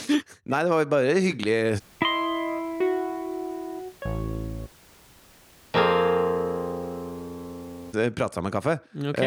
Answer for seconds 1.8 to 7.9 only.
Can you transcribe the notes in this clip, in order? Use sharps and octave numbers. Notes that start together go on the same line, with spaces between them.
E4 D#5 C6
F#4
A1 C#5
F2 A#3 C4 G#4 F5